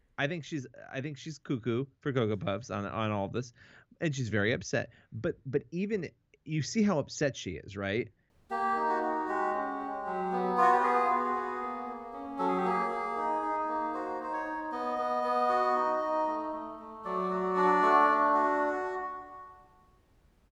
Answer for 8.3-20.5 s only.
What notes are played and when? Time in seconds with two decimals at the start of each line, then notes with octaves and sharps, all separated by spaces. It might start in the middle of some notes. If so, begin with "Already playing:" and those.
8.50 A#3 G4
8.76 D#4
8.89 F#4
9.03 F#4
9.28 G#3 G4
9.54 C#4
9.80 G#3
10.06 F#3
10.32 B3
10.58 F4 F#4
10.72 G4
10.84 B3 G#4
11.10 F#4
11.35 B3
11.61 A#3
11.87 A#3
12.13 C#4
12.39 F#3 A4
12.48 G#4
12.58 G4
12.65 A#3 G#4
12.91 A#3
13.17 D#4
13.42 D#4
13.68 A#3
13.94 F#4 C5
14.20 D#4 C5
14.33 C#5
14.46 D#4
14.72 B3 D#5
14.98 B3
15.24 B3
15.49 F#4
15.75 D#4
16.01 D#4
16.27 A3
16.53 A3
16.79 A3
17.05 F#3 D5
17.31 F#4
17.56 D4
17.82 A3
18.08 D4
18.34 F#4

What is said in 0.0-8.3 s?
I think she's I think she's cuckoo for Cocoa Puffs on on all this, and she's very upset. But but even you see how upset she is, right?